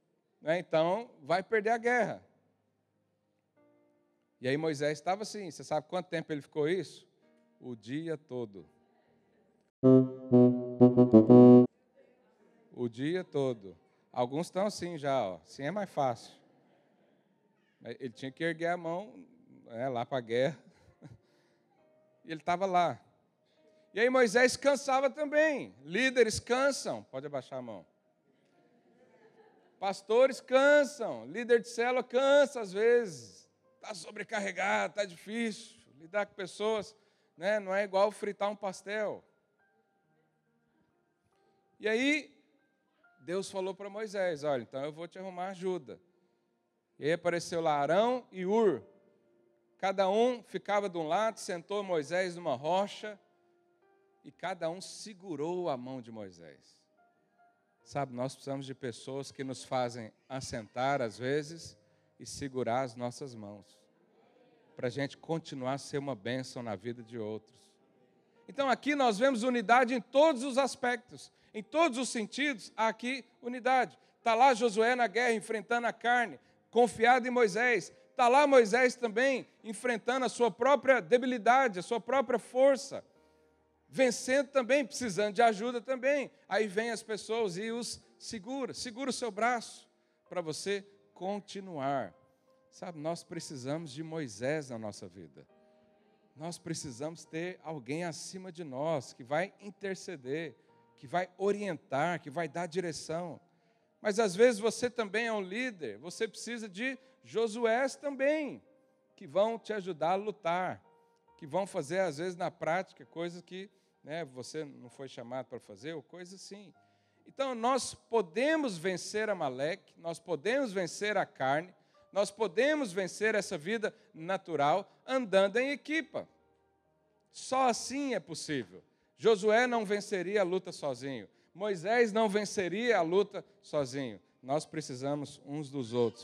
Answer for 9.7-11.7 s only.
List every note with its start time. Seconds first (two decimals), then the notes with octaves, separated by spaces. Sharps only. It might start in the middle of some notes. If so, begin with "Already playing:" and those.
9.83 C3
10.32 B2
10.81 B2
10.97 B2
11.13 A2
11.29 B2